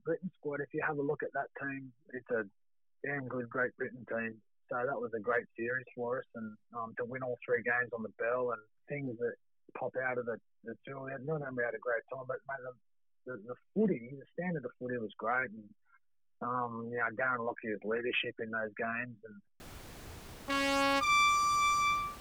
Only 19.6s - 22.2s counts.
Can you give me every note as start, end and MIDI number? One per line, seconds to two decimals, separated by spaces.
20.49 21.00 61
21.01 22.13 86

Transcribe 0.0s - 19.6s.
Britain squad. If you have a look at that team, it's a damn good Great Britain team. So that was a great series for us, and um, to win all three games on the bell and things that pop out of the, the tour. Not only we had a great time, but mate, the, the, the footy, the standard of footy was great, and um, you know, Darren Lockyer's leadership in those games, and